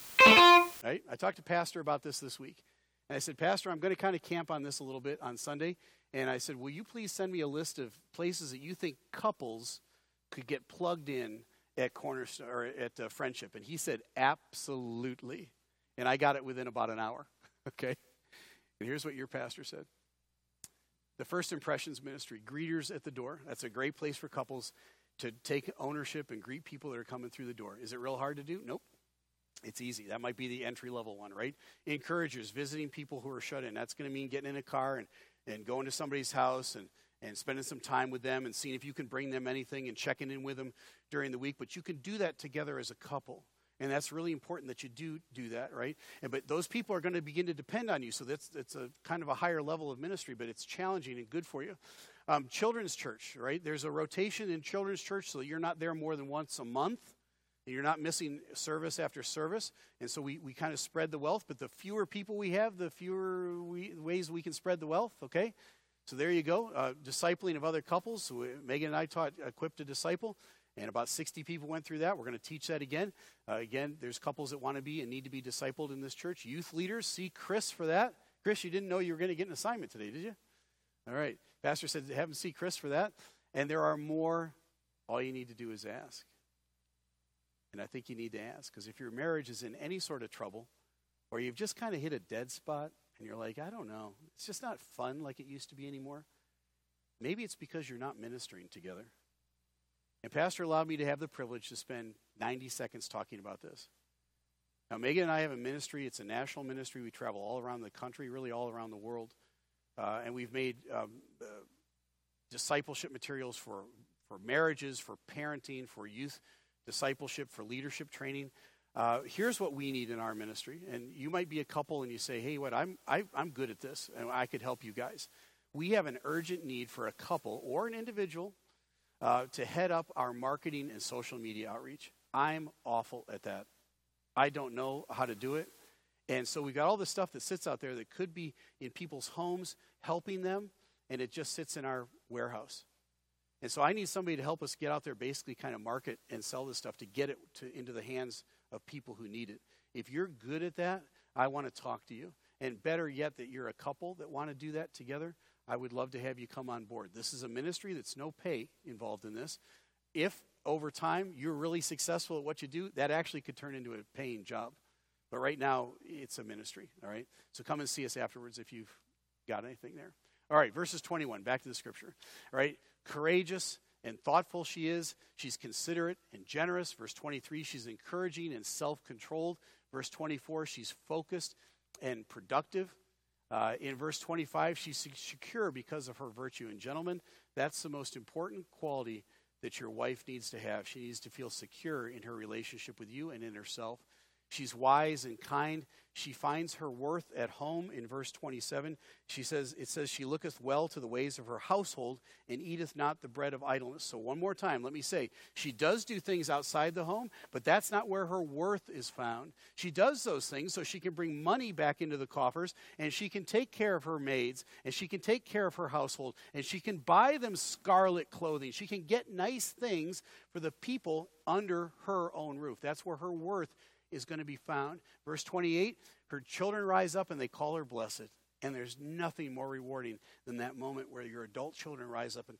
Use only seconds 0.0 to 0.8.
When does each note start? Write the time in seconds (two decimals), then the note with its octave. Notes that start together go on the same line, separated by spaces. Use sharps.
0.20 C5
0.26 A3
0.31 A4
0.37 F4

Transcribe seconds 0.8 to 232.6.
Right? I talked to Pastor about this this week. And I said, Pastor, I'm going to kind of camp on this a little bit on Sunday. And I said, Will you please send me a list of places that you think couples could get plugged in at Cornerstone or at uh, Friendship? And he said, Absolutely. And I got it within about an hour. okay? And here's what your pastor said The First Impressions Ministry, greeters at the door. That's a great place for couples to take ownership and greet people that are coming through the door. Is it real hard to do? Nope. It's easy. That might be the entry level one, right? Encouragers, visiting people who are shut in. That's going to mean getting in a car and, and going to somebody's house and, and spending some time with them and seeing if you can bring them anything and checking in with them during the week. But you can do that together as a couple. And that's really important that you do do that, right? And, but those people are going to begin to depend on you. So that's, that's a kind of a higher level of ministry, but it's challenging and good for you. Um, children's church, right? There's a rotation in children's church so you're not there more than once a month. You're not missing service after service. And so we, we kind of spread the wealth. But the fewer people we have, the fewer we, ways we can spread the wealth, okay? So there you go. Uh, discipling of other couples. So Megan and I taught Equip to Disciple. And about 60 people went through that. We're going to teach that again. Uh, again, there's couples that want to be and need to be discipled in this church. Youth leaders, see Chris for that. Chris, you didn't know you were going to get an assignment today, did you? All right. Pastor said, have him see Chris for that. And there are more. All you need to do is ask. And I think you need to ask because if your marriage is in any sort of trouble or you've just kind of hit a dead spot and you're like, I don't know, it's just not fun like it used to be anymore, maybe it's because you're not ministering together. And Pastor allowed me to have the privilege to spend 90 seconds talking about this. Now, Megan and I have a ministry. It's a national ministry. We travel all around the country, really all around the world. Uh, and we've made um, uh, discipleship materials for, for marriages, for parenting, for youth discipleship, for leadership training. Uh, here's what we need in our ministry. And you might be a couple and you say, hey, what, I'm, I, am i am good at this, and I could help you guys. We have an urgent need for a couple or an individual uh, to head up our marketing and social media outreach. I'm awful at that. I don't know how to do it. And so we've got all this stuff that sits out there that could be in people's homes helping them, and it just sits in our warehouse. And so I need somebody to help us get out there, basically kind of market and sell this stuff to get it to, into the hands of people who need it. If you're good at that, I want to talk to you. And better yet, that you're a couple that want to do that together, I would love to have you come on board. This is a ministry that's no pay involved in this. If over time you're really successful at what you do, that actually could turn into a paying job. But right now, it's a ministry, all right? So come and see us afterwards if you've got anything there. All right, verses 21, back to the scripture. All right, courageous and thoughtful she is. She's considerate and generous. Verse 23, she's encouraging and self controlled. Verse 24, she's focused and productive. Uh, in verse 25, she's secure because of her virtue. And, gentlemen, that's the most important quality that your wife needs to have. She needs to feel secure in her relationship with you and in herself. She's wise and kind. She finds her worth at home in verse 27. She says, it says, she looketh well to the ways of her household and eateth not the bread of idleness. So, one more time, let me say, she does do things outside the home, but that's not where her worth is found. She does those things so she can bring money back into the coffers and she can take care of her maids and she can take care of her household and she can buy them scarlet clothing. She can get nice things for the people under her own roof. That's where her worth is going to be found. Verse 28 her children rise up and they call her blessed. And there's nothing more rewarding than that moment where your adult children rise up and